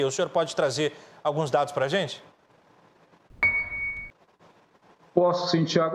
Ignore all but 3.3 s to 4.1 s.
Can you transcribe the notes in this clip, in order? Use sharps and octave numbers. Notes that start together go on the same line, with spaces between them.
C#7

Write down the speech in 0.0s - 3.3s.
O senhor pode trazer alguns dados para a gente?